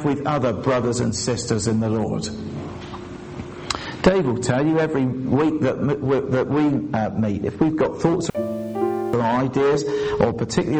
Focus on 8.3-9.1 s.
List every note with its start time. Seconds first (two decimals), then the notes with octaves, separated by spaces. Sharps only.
8.35 A2 F3 D5
8.75 G4
8.81 F4